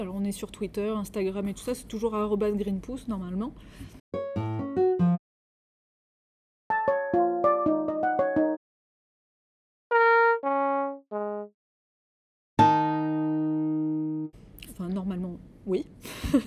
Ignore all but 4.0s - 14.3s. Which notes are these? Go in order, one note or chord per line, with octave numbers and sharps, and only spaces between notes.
C#5
A2
C#4
F#4
F3
A5
C#5
F4
D5
D#4
D#5
F#5
C#5
D#4
A#4
C#4
G#3
D#3 D#4 A5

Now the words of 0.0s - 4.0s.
Alors on est sur Twitter, Instagram et tout ça, c'est toujours à Greenpeace normalement.